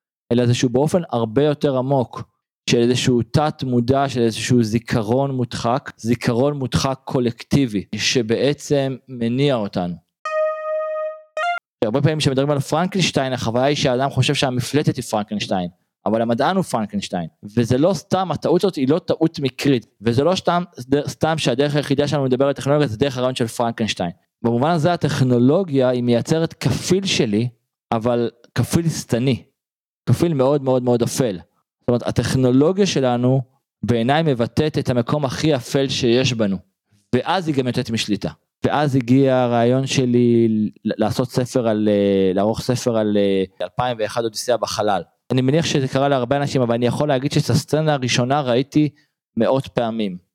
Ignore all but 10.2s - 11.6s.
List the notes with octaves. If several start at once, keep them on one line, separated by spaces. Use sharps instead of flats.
D#5
D#5
F5